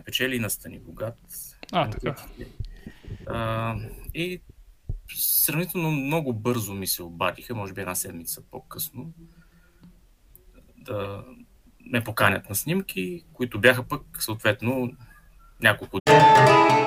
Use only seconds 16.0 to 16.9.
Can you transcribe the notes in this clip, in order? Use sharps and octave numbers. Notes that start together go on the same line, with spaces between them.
D3 D#3 A3 C5
A4
C3 G#3
E4 G#4
A3